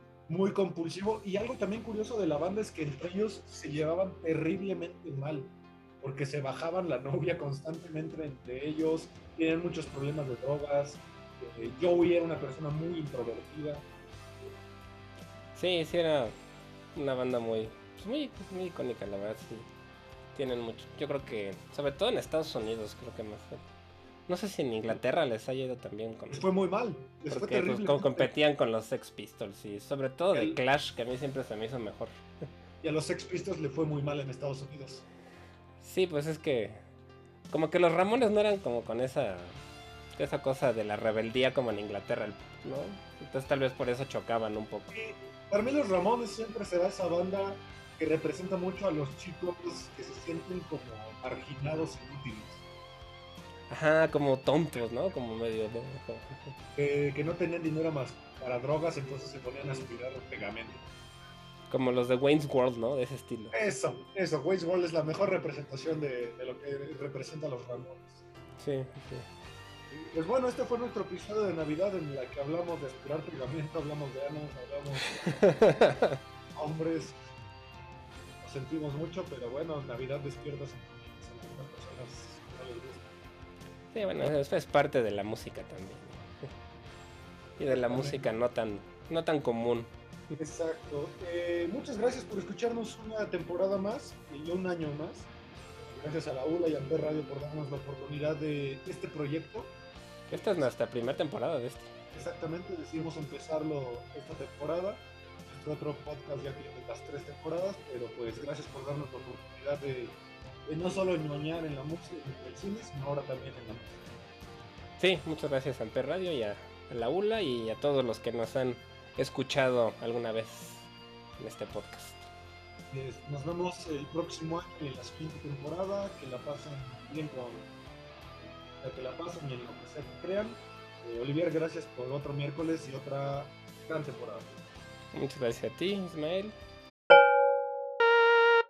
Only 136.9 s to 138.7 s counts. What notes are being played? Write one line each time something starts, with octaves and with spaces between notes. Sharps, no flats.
B4 C#5 G#5
A#4